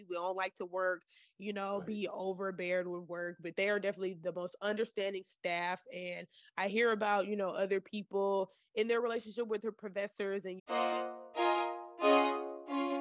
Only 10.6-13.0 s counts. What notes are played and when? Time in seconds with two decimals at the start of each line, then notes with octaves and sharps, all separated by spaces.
10.69 A#3 F4 C5 D#5 F#5
11.35 F4 A#4 D#5 G#5
12.02 C#4 F4 G#4 D#5 F#5
12.68 C#4 F4